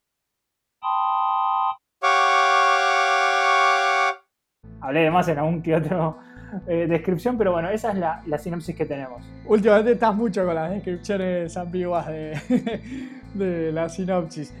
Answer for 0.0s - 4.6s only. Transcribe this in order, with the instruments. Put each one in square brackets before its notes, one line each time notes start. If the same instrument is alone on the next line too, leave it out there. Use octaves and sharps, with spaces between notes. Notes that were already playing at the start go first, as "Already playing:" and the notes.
[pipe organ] G5 A5 B5 C6 D#6
[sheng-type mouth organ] G4 C#5 F5 F#5 C#6 D6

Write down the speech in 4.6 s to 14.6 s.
hablé de más en algún que otro eh, descripción, pero bueno, esa es la, sinopsis que tenemos. Últimamente estás mucho con las descripciones ambiguas de, de la sinopsis.